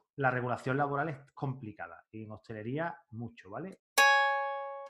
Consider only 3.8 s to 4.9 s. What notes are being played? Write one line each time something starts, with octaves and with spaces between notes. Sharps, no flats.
C#5 G#5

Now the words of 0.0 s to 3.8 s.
la regulación laboral es complicada y en hostelería mucho, ¿vale?